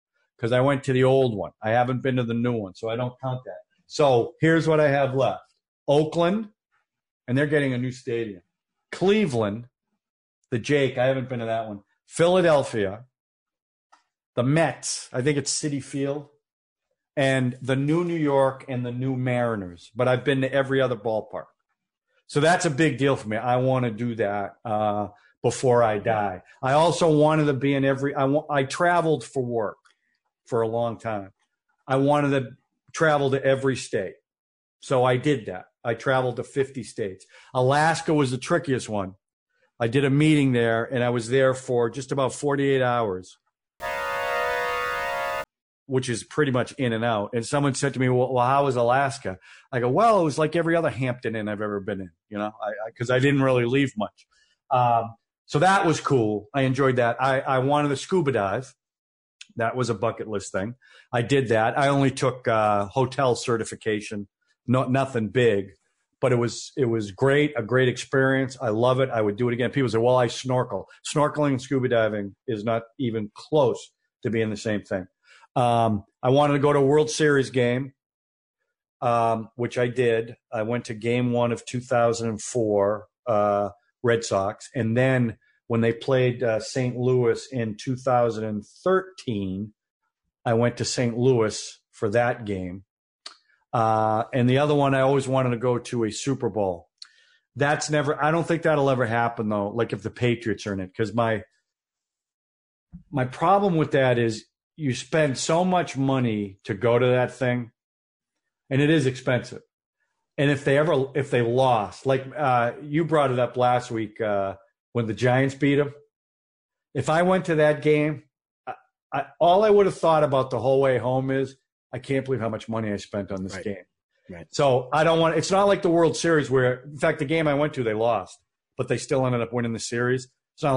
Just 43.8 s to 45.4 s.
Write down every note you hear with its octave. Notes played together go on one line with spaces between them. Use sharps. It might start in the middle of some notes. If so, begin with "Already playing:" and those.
B4 C#5 D#5 F5 A5 A#5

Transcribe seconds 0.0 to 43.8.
because I went to the old one. I haven't been to the new one, so I don't count that. So here's what I have left Oakland, and they're getting a new stadium. Cleveland, the Jake, I haven't been to that one. Philadelphia, the Mets, I think it's Citi Field, and the new New York and the new Mariners. But I've been to every other ballpark. So that's a big deal for me. I want to do that uh, before I die. I also wanted to be in every. I I traveled for work for a long time. I wanted to travel to every state, so I did that. I traveled to 50 states. Alaska was the trickiest one. I did a meeting there, and I was there for just about 48 hours